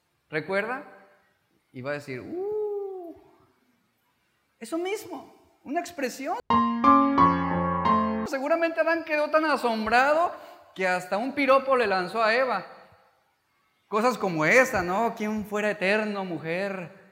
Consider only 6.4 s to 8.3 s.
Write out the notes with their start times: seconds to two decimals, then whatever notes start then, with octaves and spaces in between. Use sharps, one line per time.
6.50 A#3 A#5 C6
6.84 C#4 C6 D6
7.17 F2 B5 C#6
7.51 F2
7.85 A3 A#5 C6